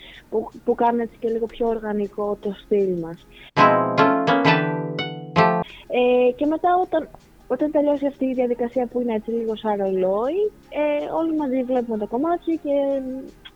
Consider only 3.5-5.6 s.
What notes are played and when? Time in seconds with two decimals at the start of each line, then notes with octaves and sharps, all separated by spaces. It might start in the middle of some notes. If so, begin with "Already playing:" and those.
3.56 B2 F3 G#3 C4 D#4 E4
3.98 A3 C#4 F4
4.27 A#3 B3 C#4
4.45 D3 E3 G4 B4 G5 A5
4.99 F#5
5.36 F3 A3 G4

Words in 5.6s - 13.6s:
Ε, και μετά όταν, όταν τελειώσει αυτή η διαδικασία που είναι έτσι λίγο σαν ρολόι, ε, όλοι μαζί βλέπουμε τα κομμάτια και